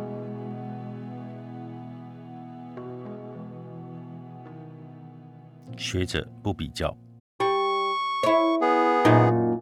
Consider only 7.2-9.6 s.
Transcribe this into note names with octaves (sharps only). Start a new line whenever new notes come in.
G3 C#6
E4 C#5
B3 G#4
F#2 A#2 D#4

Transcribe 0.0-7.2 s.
学者不比较，